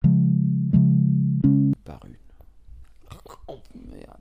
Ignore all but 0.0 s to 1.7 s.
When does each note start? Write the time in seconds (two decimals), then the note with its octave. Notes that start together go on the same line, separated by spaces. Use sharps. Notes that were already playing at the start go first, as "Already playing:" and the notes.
0.04 C#3 F3 G#3
0.73 C#3 F3 G#3
1.44 C#3 G#3 C#4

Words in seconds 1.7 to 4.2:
par une. Mais un